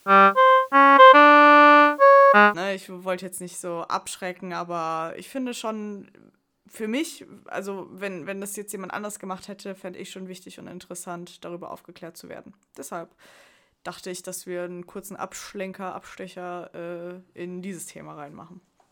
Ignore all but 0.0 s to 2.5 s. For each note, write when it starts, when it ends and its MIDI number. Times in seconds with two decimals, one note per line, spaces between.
0.08 0.27 55
0.36 0.59 72
0.73 0.97 61
0.98 1.11 72
1.14 1.90 62
2.00 2.31 73
2.33 2.47 56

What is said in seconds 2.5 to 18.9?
Ne? Ich wollte jetzt nicht so abschrecken, aber ich finde schon, für mich, also wenn, wenn das jetzt jemand anders gemacht hätte, fände ich schon wichtig und interessant, darüber aufgeklärt zu werden. Deshalb dachte ich, dass wir einen kurzen Abschlenker, Abstecher äh, in dieses Thema reinmachen.